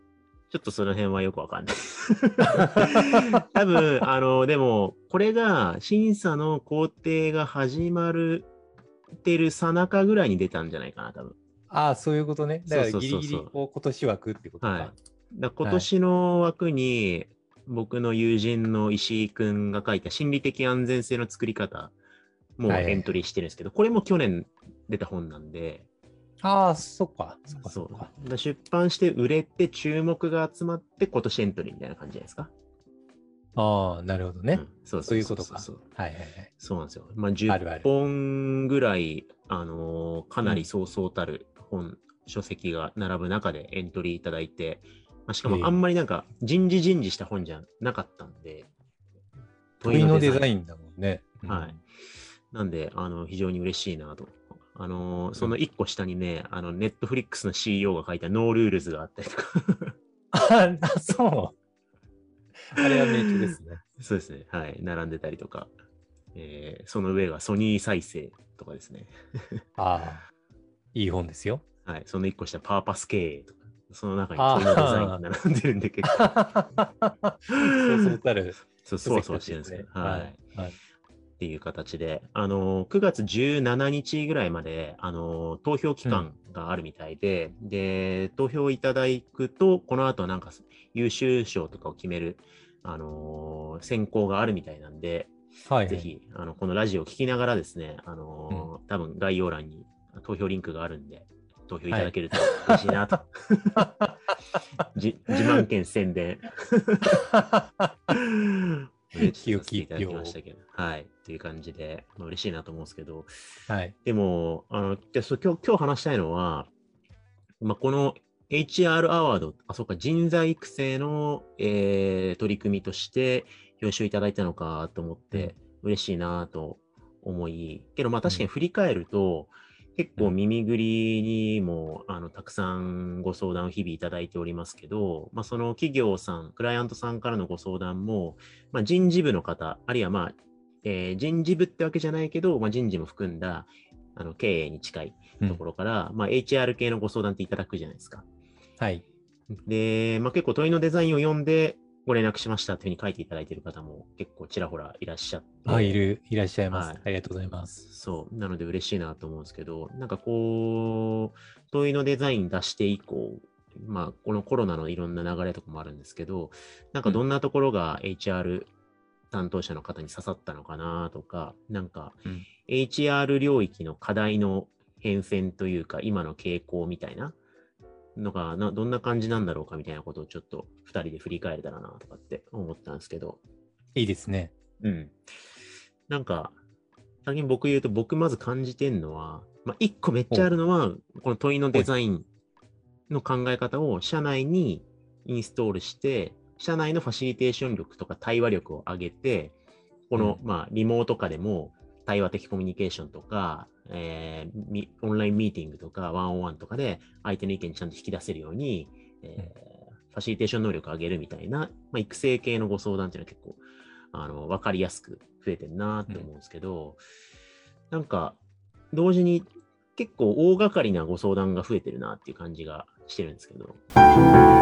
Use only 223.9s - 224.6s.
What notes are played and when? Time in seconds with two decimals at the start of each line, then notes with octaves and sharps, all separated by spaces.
223.96 D2 G5
224.15 C3 E3
224.33 D2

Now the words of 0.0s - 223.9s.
ちょっとその辺はよくわかんない。多分、あの、でも、これが審査の工程が始まるってるさなかぐらいに出たんじゃないかな、多分。ああ、そういうことね。だからギリギリこう今年枠ってことか。はい。だ今年の枠に、僕の友人の石井くんが書いた心理的安全性の作り方もはいエントリーしてるんですけど、これも去年出た本なんで、ああ、そっか。そっか、そそう。だ出版して売れて注目が集まって今年エントリーみたいな感じじゃないですか。ああ、なるほどね。うんそうそういうことかそうはいはいはい。そうなんですよ。まあ、あるあ10る本ぐらい、あのーかなりそうそうたる本、書籍が並ぶ中でエントリーいただいて、まあ、しかええもあんまりなんか人事人事した本じゃなかったんで、問いのデザインだもんね。うんはい。なんで、あの、非常に嬉しいなと。あのーその一個下にね、あの、ネットフリックスの CEO が書いた No Rules があったりとか、あ あ、そう。あれは名著ですね。そうですね。はい。並んでたりとか、えーその上がソニー再生とかですね。ああ、いい本ですよ。はい。その一個下、パーパス経営とか、その中にあー問いのデザインが並んでるんで結構、そうそうたる。そう、そうそうしてるんですけど、はい。はい。はい。っていう形で、あのー、9月17日ぐらいまで、あのー、投票期間があるみたいで、で、投票いただくと、この後なんか 優秀賞とかを決める、あのー選考があるみたいなんで、はい。ぜひ、あの、このラジオを聞きながらですね、あのー多分概要欄に投票リンクがあるんで、投票いただけると嬉しいなと。じ自慢権宣伝。ねちょっとさせていただきましたけど。はい。という感じで、まあ、嬉しいなと思うんですけど、はい。でも、あの、じゃあそう今日、今日話したいのは、まあ、この HR アワード、あ、そうか、人材育成の、えー、取り組みとして 表彰いただいたのかと思って、嬉しいなと思い、けどまあ確かに振り返ると、結構耳ぐりにも、あの、たくさんご相談を日々いただいておりますけど、まあその企業さん、クライアントさんからのご相談も、まあ人事部の方、あるいはまあ、えー人事部ってわけじゃないけど、まあ人事も含んだ、あの、経営に近い ところから、まあ HR 系のご相談っていただくじゃないですか。はい。で、まあ結構問いのデザインを読んでご連絡しましたっていうふうに書いていただいている方も結構ちらほらいらっしゃって。あ、いる、いらっしゃいます。はいありがとうございます。そう。なので嬉しいなと思うんですけど、なんかこう、問いのデザイン出して以降、まあこのコロナのいろんな流れとかもあるんですけど、なんかどんなところが HR 担当者の方に刺さったのかなとか、なんかうん HR 領域の課題の変遷というか、今の傾向みたいな のがな、どんな感じなんだろうかみたいなことをちょっと二人で振り返れたらなとかって思ったんですけど。いいですね。うん。なんか、先に僕言うと僕まず感じてんのは、まあ、一個めっちゃあるのは、この問いのデザインの考え方を社内にインストールして、社内のファシリテーション力とか対話力を上げて、この、うまあ、リモート下でも対話的コミュニケーションとか、えーみオンラインミーティングとか、ワンオンワンとかで相手の意見ちゃんと引き出せるように、えーファシリテーション能力を上げるみたいな、まあ、育成系のご相談っていうのは結構、あの、わかりやすく増えてるなって思うんですけど、なんか、同時に結構大掛かりなご相談が増えてるなっていう感じがしてるんですけど、